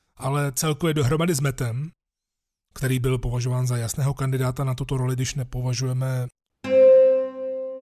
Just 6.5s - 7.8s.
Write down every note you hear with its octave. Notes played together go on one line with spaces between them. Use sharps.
C4